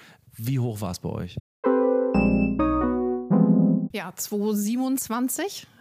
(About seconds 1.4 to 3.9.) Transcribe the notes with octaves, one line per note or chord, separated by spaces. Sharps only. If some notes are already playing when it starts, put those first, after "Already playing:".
C4 G4 A4 B4 C5
A#1 F3 G3 G#3 C4 E7
B1 D#4 C#5 D#6
B3 F#4
E3 F3 G3 G#3 B3 C4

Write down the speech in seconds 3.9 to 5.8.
Ja, 227.